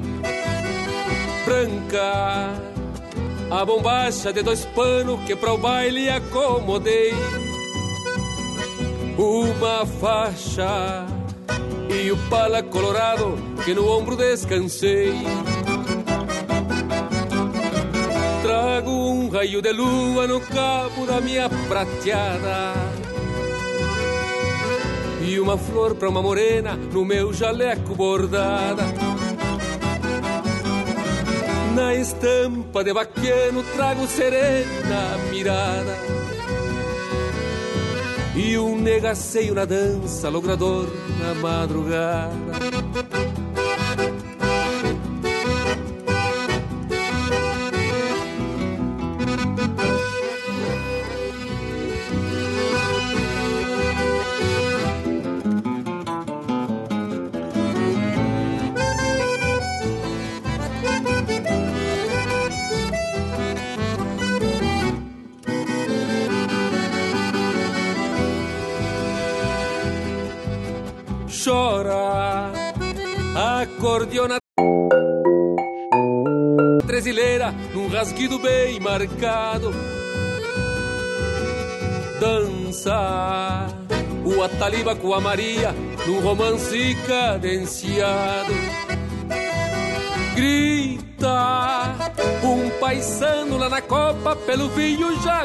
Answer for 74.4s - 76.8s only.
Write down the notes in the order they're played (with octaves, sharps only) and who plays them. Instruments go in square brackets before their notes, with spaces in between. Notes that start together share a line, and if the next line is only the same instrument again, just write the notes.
[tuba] F2 [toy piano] G5
[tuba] E2 [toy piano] C5
[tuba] F2 [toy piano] F4
[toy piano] G5
[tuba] B2 [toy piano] A5
[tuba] D3 [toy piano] B4
[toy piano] B4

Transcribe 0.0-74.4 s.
Branca, a bombacha de dois panos que para o baile acomodei. Uma faixa e o pala colorado que no ombro descansei. Trago um raio de lua no cabo da minha prateada. E uma flor pra uma morena no meu jaleco bordada. Na estampa de vaqueno trago serena mirada. E um negaceio na dança, logrador na madrugada. Acordeona